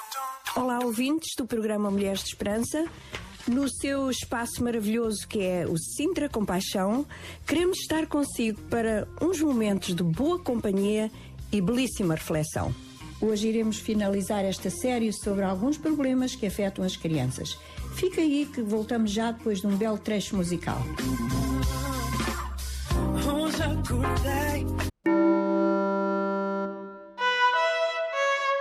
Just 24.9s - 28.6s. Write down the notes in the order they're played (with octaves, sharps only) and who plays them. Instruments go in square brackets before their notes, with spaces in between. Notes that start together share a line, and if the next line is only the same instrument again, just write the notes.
[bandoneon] G3 [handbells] E4
[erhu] B4
E5
C#5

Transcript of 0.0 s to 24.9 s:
Olá, ouvintes do programa Mulheres de Esperança. No seu espaço maravilhoso que é o Sintra Compaixão, queremos estar consigo para uns momentos de boa companhia e belíssima reflexão. Hoje iremos finalizar esta série sobre alguns problemas que afetam as crianças. Fica aí que voltamos já depois de um belo trecho musical. Hoje acordei